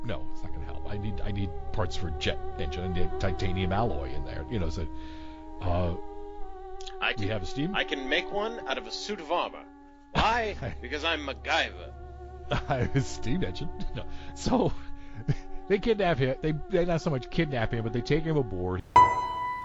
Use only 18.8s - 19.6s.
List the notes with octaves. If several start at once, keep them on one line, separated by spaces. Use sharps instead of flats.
B5